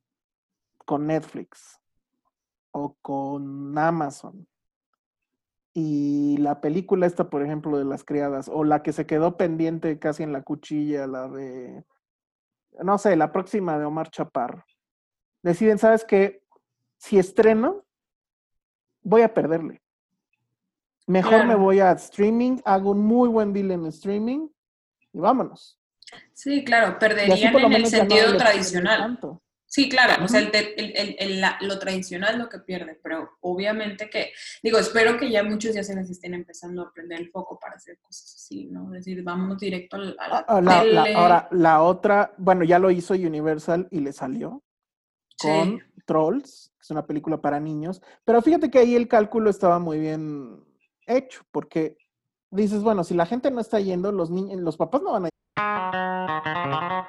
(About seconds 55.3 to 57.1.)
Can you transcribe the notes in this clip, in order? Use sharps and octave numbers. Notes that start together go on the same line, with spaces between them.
G#3
F#3
F#3
D#3
D#3
F3
C#3
D#3
F3
F#3